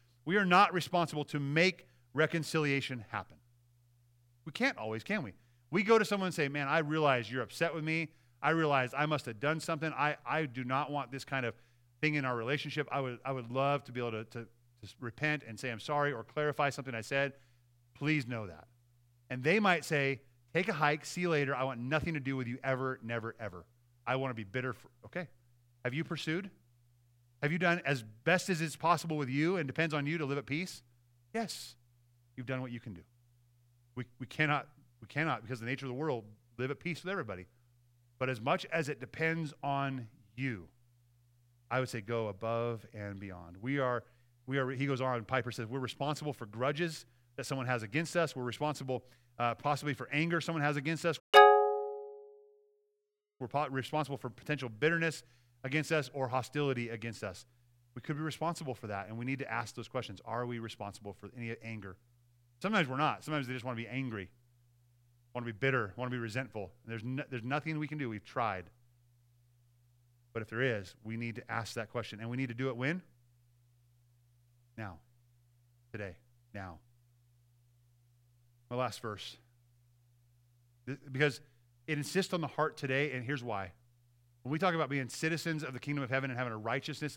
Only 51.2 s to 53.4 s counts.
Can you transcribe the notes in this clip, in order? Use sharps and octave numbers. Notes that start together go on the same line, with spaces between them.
G#4 C#5 F#5 G#5 D#6 G#6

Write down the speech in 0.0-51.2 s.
we are not responsible to make reconciliation happen. We can't always, can we? We go to someone and say, Man, I realize you're upset with me. I realize I must have done something. I, I do not want this kind of thing in our relationship. I would, I would love to be able to, to, to repent and say, I'm sorry, or clarify something I said. Please know that. And they might say, Take a hike, see you later. I want nothing to do with you ever, never, ever. I want to be bitter. For, okay. Have you pursued? Have you done as best as it's possible with you and depends on you to live at peace? Yes. You've done what you can do. We, we cannot, we cannot, because the nature of the world, live at peace with everybody. But as much as it depends on you, I would say go above and beyond. We are, we are, he goes on, Piper says, we're responsible for grudges that someone has against us. We're responsible uh, possibly for anger someone has against us.